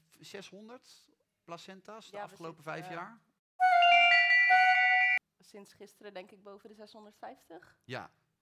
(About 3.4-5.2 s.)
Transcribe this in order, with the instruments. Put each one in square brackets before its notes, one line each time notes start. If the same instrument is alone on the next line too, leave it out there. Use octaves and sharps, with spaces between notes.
[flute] F#5
F5
[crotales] F7
D7
B6
B6
[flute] F#5 [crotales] D7
[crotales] C#7
D7